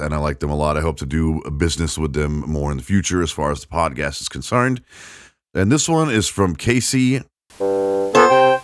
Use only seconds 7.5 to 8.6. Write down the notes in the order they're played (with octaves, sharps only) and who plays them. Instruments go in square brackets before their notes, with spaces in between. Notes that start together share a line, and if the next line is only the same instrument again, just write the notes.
[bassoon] G2
[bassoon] A#2 [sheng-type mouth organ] B3 A4 [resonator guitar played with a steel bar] C5
[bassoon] C3 [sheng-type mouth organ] G5